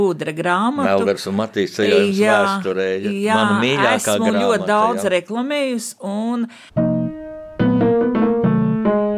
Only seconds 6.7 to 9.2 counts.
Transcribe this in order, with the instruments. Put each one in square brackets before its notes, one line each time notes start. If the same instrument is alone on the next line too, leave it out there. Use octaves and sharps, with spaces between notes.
[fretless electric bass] C3 F3 A#3 [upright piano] D#4
[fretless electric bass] A#2 F#3 A3 C4 [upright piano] B3
[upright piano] A#3
B3
A3
A#3
[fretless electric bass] C3 D#3 F#3 [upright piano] A3
[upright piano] G#3